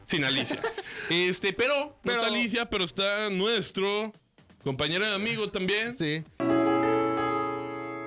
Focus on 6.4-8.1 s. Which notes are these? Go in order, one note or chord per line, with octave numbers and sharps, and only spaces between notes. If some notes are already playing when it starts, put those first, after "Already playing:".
Already playing: B2 F#3 C#4 E4
G#4
G#4
A4
G#4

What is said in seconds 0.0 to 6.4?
Sin Alicia. este, pero, no Pero- está Alicia, pero está nuestro compañero y amigo también. Sí.